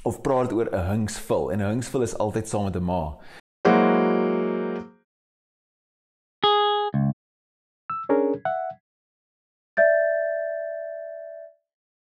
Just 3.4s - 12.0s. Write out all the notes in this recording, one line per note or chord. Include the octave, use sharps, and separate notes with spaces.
F#3 G#3 A#3 E4 F#4 C5
G#4
C#2
E6
C#4 D4 G#4 A#4 C#5
E5 F#5
D5 E5 G6 A6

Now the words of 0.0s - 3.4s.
Of praat oor 'n hingsvul en 'n hingsvul is altyd saam met 'n ma.